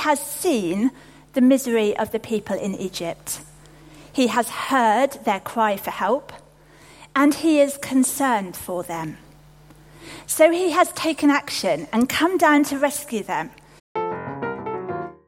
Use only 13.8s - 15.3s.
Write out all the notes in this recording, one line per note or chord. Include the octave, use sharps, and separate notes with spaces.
F3 A4
F1
C#3
C2 A#4
C2
A4
F#3
D#2 F4